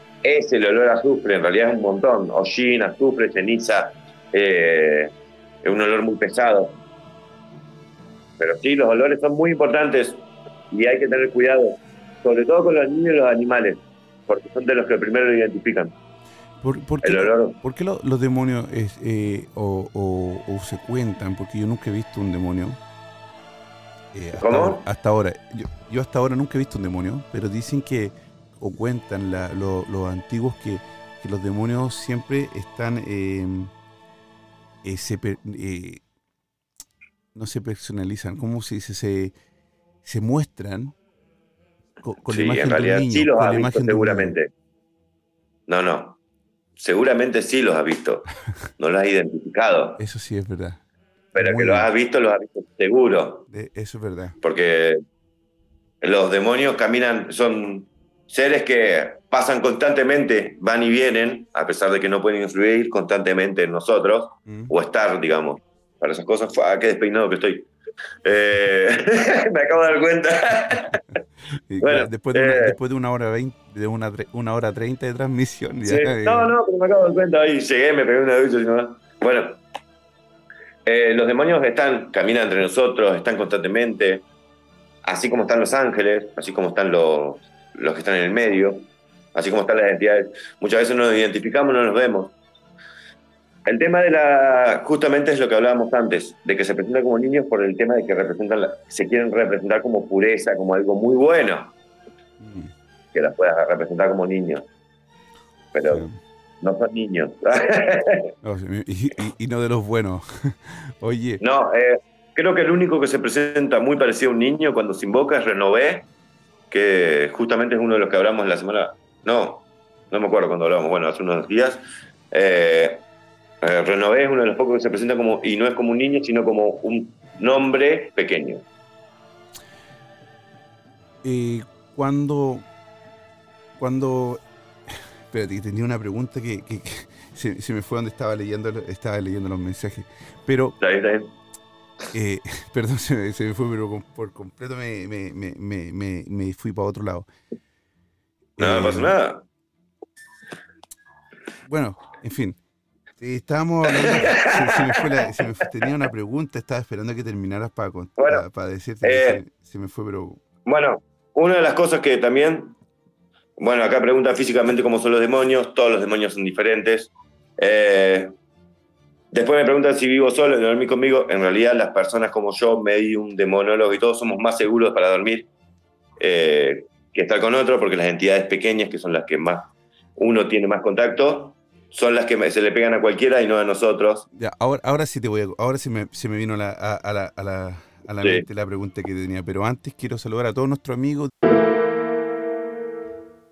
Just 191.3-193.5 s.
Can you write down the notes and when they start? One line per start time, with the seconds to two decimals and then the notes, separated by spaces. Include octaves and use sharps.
191.43 E3 A3 A#3 E4